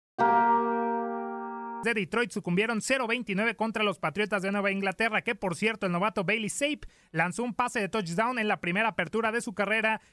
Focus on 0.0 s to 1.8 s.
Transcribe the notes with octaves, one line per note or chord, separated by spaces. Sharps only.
A#3 G4 G5